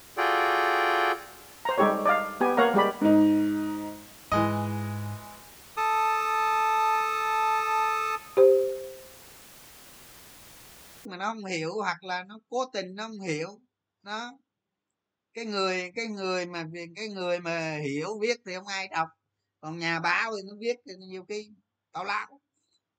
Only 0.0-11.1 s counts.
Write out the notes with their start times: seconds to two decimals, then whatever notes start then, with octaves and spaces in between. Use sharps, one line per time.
0.17 F4 F#4 G#4 A4 D5 G5
1.65 C5 A#5
1.78 G3 G#3 D#4 G4 A4 C#5
2.06 D5 D#5 F5
2.40 B3 G4 G#5
2.57 A#3 A#4 C#5 F5 F#5 A#5
2.74 G3 G#3 G4 D5 B5
3.01 G#2 D#4
4.32 G#2 E3 G#3 D#5
5.77 A4 A5 D#6
8.37 G4 C5